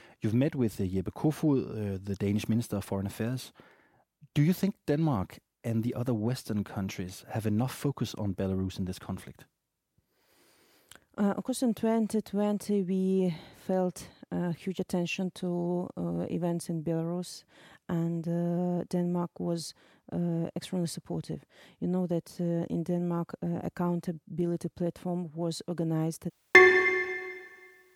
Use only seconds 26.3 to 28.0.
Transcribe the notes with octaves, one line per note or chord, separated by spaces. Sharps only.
F#4 A6 C7